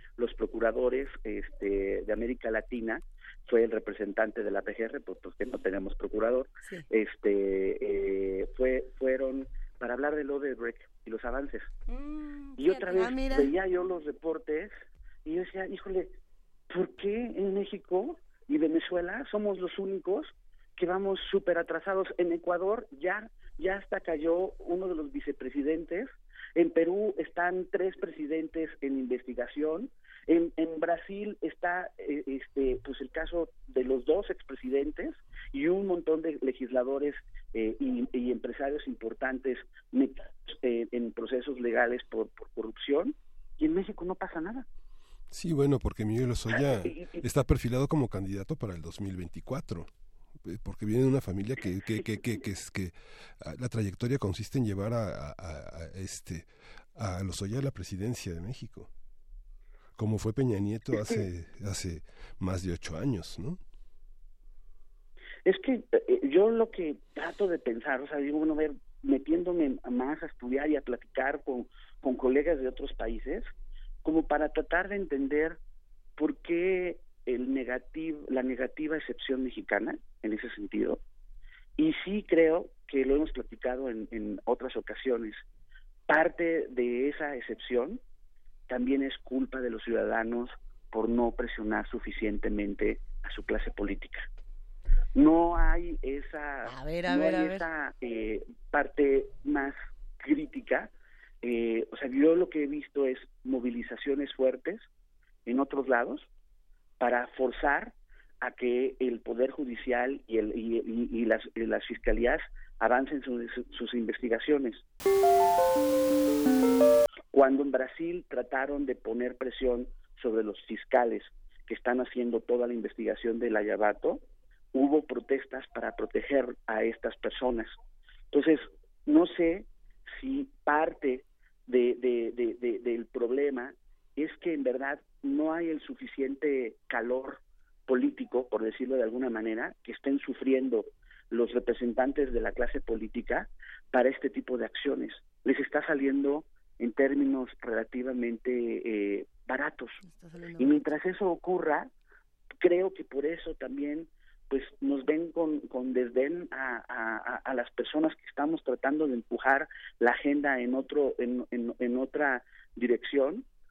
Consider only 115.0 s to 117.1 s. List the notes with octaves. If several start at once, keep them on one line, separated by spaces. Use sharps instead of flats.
G4
F5
A5
C5
D4
C5
D4
A4
C4
A#4
D5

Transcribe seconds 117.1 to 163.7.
Cuando en Brasil trataron de poner presión sobre los fiscales que están haciendo toda la investigación del Ayabato, hubo protestas para proteger a estas personas. Entonces, no sé si parte de, de, de, del problema es que en verdad no hay el suficiente calor político, por decirlo de alguna manera, que estén sufriendo los representantes de la clase política para este tipo de acciones. Les está saliendo en términos relativamente eh, baratos. Y mientras eso ocurra, creo que por eso también pues nos ven con, con desdén a, a, a, las personas que estamos tratando de empujar la agenda en otro en, en, otra dirección